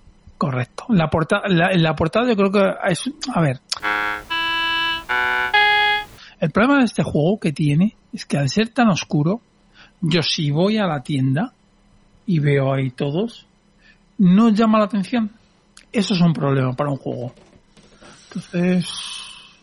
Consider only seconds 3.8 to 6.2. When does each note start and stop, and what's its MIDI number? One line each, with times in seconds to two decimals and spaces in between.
3.83 4.16 44
4.30 4.97 64
5.09 5.46 47
5.54 5.98 68